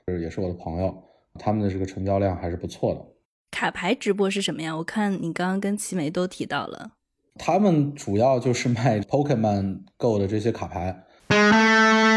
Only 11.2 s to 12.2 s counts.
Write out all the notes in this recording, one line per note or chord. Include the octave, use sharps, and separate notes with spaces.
G#3
A3